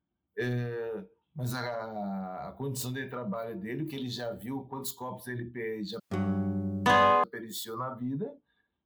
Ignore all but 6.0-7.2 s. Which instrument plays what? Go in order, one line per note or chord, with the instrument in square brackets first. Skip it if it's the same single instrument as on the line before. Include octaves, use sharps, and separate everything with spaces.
[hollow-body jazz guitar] G2 F#3
[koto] B3 G#4 [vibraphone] D5 C6